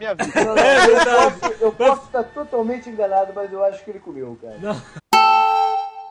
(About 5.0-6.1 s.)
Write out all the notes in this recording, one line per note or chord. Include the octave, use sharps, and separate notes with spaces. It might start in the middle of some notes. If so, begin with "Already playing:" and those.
A4 G5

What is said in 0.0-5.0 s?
minha vida. Não, não, eu, posso, eu posso estar totalmente enganado, mas eu acho que ele comeu, cara. Não,